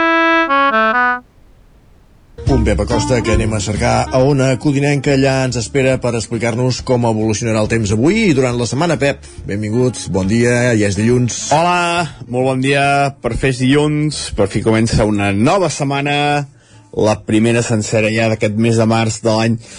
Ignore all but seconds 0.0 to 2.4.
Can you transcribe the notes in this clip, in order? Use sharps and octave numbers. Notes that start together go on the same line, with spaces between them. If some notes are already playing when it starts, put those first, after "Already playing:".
Already playing: E4
C#4
A3
B3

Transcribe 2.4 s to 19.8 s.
Un Pep Acosta que anem a cercar a una codinenca allà ens espera per explicar-nos com evolucionarà el temps avui i durant la setmana. Pep, benvinguts, bon dia, ja és dilluns. Hola, molt bon dia, per fer dilluns, per fi comença una nova setmana, la primera sencera ja d'aquest mes de març de l'any